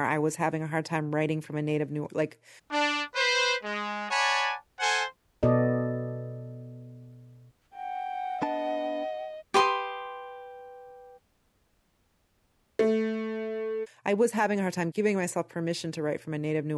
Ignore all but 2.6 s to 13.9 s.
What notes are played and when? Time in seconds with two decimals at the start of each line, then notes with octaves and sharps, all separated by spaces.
2.71 D4
3.15 B4 C5
3.63 G#3
4.11 C#5 D5 F#5 G#5 A5 B5
4.79 A4 C5 F#5 G#5
5.43 B2 B3 F#4 A4 D5 D#5
7.74 F#5 G5
8.42 B3 D4 D#5 A5
9.54 G4 B4 C6 D#6
12.79 A3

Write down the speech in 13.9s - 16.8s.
I was having a hard time giving myself permission to write from a native New